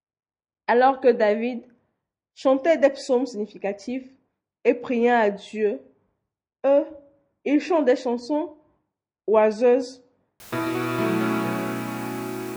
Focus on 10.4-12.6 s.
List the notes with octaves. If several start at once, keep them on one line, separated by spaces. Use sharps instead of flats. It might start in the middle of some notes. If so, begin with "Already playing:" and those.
B2 E4
F#4
F#3 A3 E4
C#4
B2 C#4